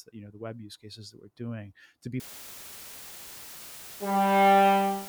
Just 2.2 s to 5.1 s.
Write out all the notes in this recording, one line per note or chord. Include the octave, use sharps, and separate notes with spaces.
G3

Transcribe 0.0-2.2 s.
that you know the web use cases that we're doing to be